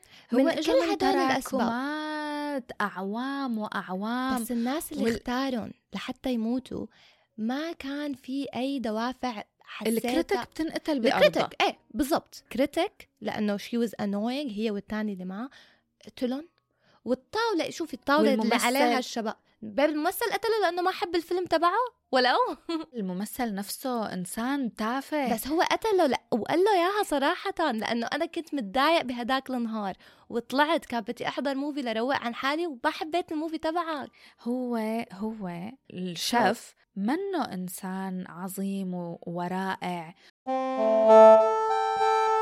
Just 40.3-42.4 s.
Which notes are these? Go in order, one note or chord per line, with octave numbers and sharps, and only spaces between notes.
C4
A3
A4
A4
G5
A4